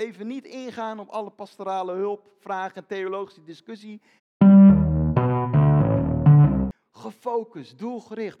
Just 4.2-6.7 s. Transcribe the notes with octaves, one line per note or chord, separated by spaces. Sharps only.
G3
D#2
B2
D2
A1
D#1
D3
C2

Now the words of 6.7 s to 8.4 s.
Gefocust, doelgericht.